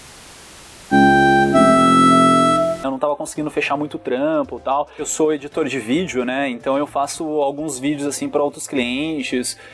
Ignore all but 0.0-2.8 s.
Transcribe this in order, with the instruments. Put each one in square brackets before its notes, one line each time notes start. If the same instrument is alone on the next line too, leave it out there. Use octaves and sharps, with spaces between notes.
[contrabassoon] C#2 [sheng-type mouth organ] G5
[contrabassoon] F1 [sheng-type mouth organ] E5